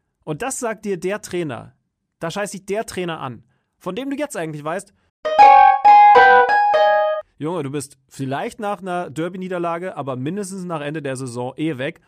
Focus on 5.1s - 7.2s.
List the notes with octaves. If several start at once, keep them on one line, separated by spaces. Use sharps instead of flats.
D#5
C#5 G5 G#5
G#5 C6
B4 F#5 G5
G#5
D#5 G#5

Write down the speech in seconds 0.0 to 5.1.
Und das sagt dir der Trainer. Da scheißt sich der Trainer an, von dem du jetzt eigentlich weißt,